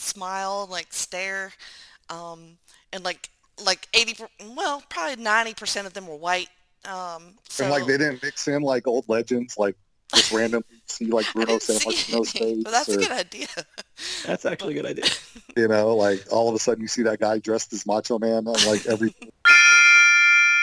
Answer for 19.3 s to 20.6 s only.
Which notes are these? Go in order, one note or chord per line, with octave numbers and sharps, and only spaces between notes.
F6 A6 C7 D7 D#7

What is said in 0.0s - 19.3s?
smile, like stare. Um, and like like 80 well, probably 90% of them were white. Um, so and like they didn't mix in like old legends, like just randomly see like I Bruno didn't San see Martino's any, face, but that's or, a good idea. That's actually a good idea. you know, like all of a sudden you see that guy dressed as Macho Man on like every